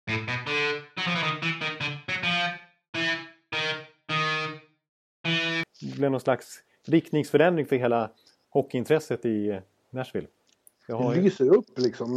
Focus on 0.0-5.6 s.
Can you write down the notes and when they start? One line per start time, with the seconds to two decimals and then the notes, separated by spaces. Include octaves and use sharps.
0.09 A2
0.28 B2
0.47 D3
0.97 F#3
1.07 F3
1.15 E3
1.23 D#3
1.43 E3
1.62 D#3
1.81 D3
2.09 F#3
2.23 F3
2.96 E3
3.53 D#3
4.10 D#3
5.25 E3